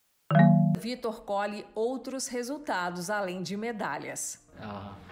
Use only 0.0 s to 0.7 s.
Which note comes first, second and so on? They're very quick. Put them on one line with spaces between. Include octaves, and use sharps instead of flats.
D#3 F#3 A#3